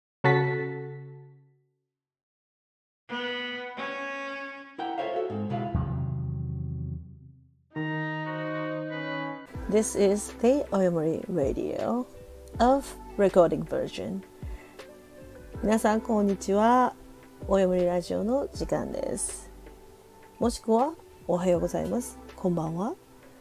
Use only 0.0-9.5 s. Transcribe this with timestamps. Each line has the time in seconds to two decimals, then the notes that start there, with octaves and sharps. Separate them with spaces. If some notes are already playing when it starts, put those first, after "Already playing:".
0.24 C#3 F#4 A4 A5 B6
3.09 B3
3.77 C#4
4.78 E4 A#4 F#5 G5
4.98 F4 A4 C5 C#5 E5 F5
5.13 F#4 A4
5.30 G#2 C4
5.49 C#2 B2 G#3 E4 F4 F5
5.74 E2 C3 D#3 F#3
7.76 D#3 D#4 A#5
8.26 F#4 C5
8.91 C#4 B4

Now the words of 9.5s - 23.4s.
This is the Oyomori Radio of recording version. 皆さんこんにちは。およもりラジオの時間です。もしくはおはようございます。こんばんは。